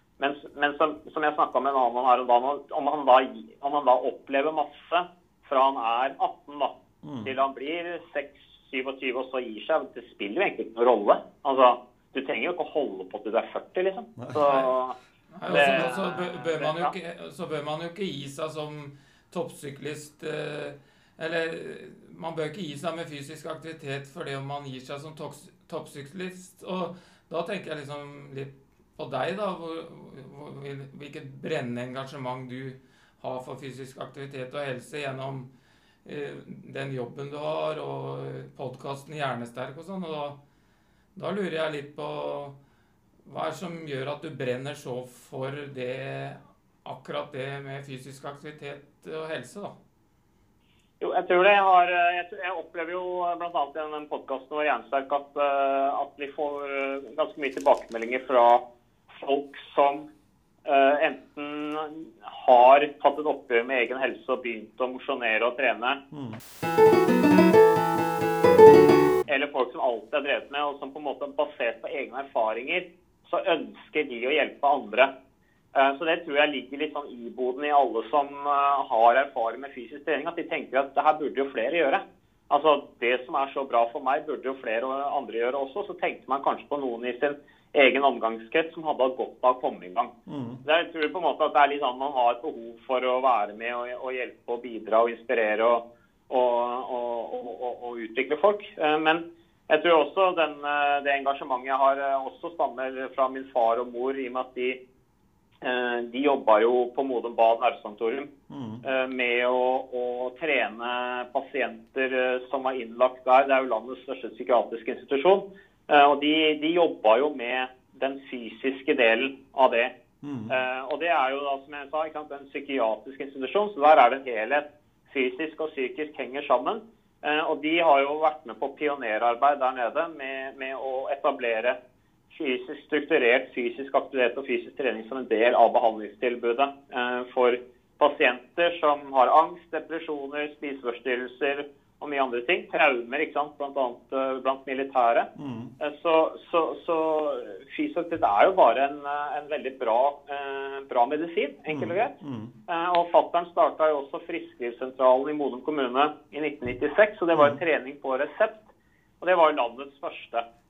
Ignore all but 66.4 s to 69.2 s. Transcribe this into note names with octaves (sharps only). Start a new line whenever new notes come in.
E3
A4
E3
F#4
F#3 B3
D4
F#3
E4
E3 A4
E3
E3
E3
F#2 B4
A4
D3
F#4
E2 F#4